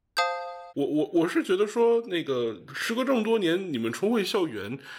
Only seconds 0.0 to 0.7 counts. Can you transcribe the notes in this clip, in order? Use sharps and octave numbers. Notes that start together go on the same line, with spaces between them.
C5 F5 A5 D#6 G6